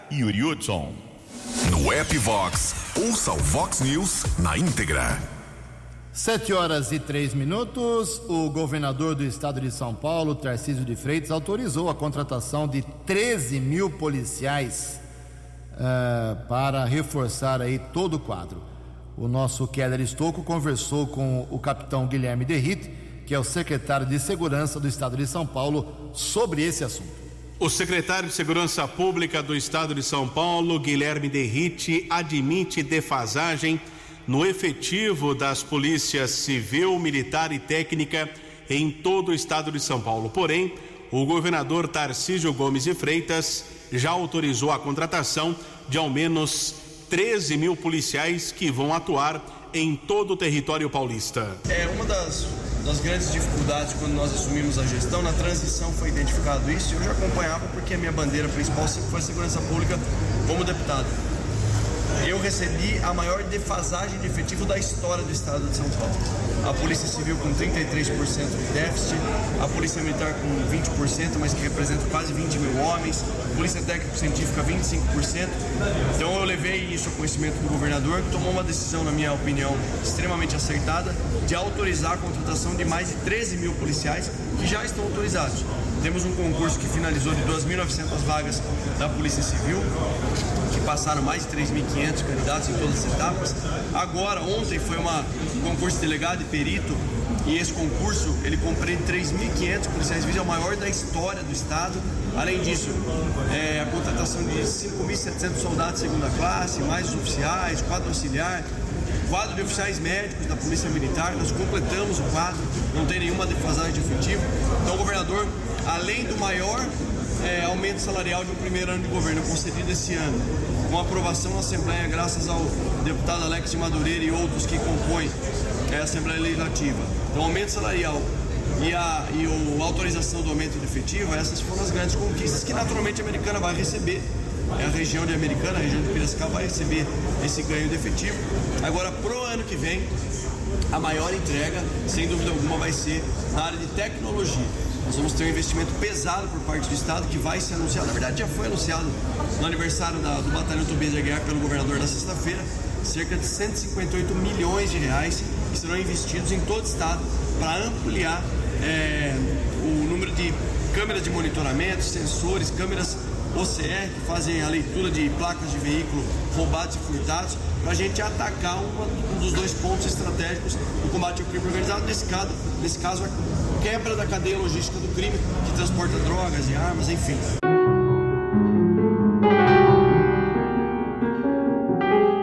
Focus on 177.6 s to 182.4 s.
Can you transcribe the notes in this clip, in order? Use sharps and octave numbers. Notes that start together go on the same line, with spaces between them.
D#3 F#4
C2
C2
C3
G#2
F3
A3
G#2
G3 G#4
G4
F#4
C2 G4
C2
D#3
G3
A#3
A#3
A#3
A#3
C#4
A#3
F#3
G4
G#3 G#4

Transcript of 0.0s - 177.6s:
Yuri Hudson. No app Vox, ouça o Vox News na íntegra. Sete horas e três minutos. O governador do estado de São Paulo, Tarcísio de Freitas, autorizou a contratação de 13 mil policiais uh, para reforçar aí todo o quadro. O nosso Keller Estocco conversou com o capitão Guilherme Derrite, que é o secretário de Segurança do estado de São Paulo, sobre esse assunto. O secretário de Segurança Pública do Estado de São Paulo, Guilherme Derrite, admite defasagem no efetivo das polícias civil, militar e técnica em todo o estado de São Paulo. Porém, o governador Tarcísio Gomes de Freitas já autorizou a contratação de ao menos 13 mil policiais que vão atuar em todo o território paulista. É uma das, das grandes dificuldades quando nós assumimos a gestão, na transição foi identificado isso. Eu já acompanhava porque a minha bandeira principal sempre foi a segurança pública como deputado eu recebi a maior defasagem de efetivo da história do estado de São Paulo. A Polícia Civil com 33% de déficit, a Polícia Militar com 20%, mas que representa quase 20 mil homens, a Polícia Técnico-Científica 25%. Então eu levei isso ao conhecimento do governador, que tomou uma decisão, na minha opinião, extremamente acertada, de autorizar a contratação de mais de 13 mil policiais que já estão autorizados. Temos um concurso que finalizou de 2.900 vagas da Polícia Civil, que passaram mais de 3.500 candidatos em todas as etapas. Agora, ontem foi uma, um concurso de delegado e perito, e esse concurso ele compreende 3.500 policiais civis, é o maior da história do Estado. Além disso, é, a contratação de 5.700 soldados de segunda classe, mais oficiais, quadro auxiliar, quadro de oficiais médicos da Polícia Militar, nós completamos o quadro, não tem nenhuma defasagem de efetivo. Então, o governador, além do maior é, aumento salarial de um primeiro ano de governo concedido esse ano, com aprovação na Assembleia, graças ao deputado Alex de Madureira e outros que compõem a Assembleia Legislativa. Então, aumento salarial e a, e a autorização do aumento de efetivo, essas foram as grandes conquistas que naturalmente a americana vai receber é a região de Americana, a região de Piracicaba vai receber esse ganho de efetivo. Agora, pro ano que vem, a maior entrega, sem dúvida alguma, vai ser na área de tecnologia. Nós vamos ter um investimento pesado por parte do Estado que vai ser anunciado, na verdade já foi anunciado no aniversário da, do Batalhão Tobias de Aguiar pelo governador na sexta-feira, cerca de 158 milhões de reais que serão investidos em todo o Estado para ampliar é, o número de câmeras de monitoramento, sensores, câmeras OCR, que fazem a leitura de placas de veículo roubados e furtados, para a gente atacar uma, um dos dois pontos estratégicos do combate ao crime organizado, nesse caso, nesse caso a quebra da cadeia logística do crime, que transporta drogas e armas, enfim.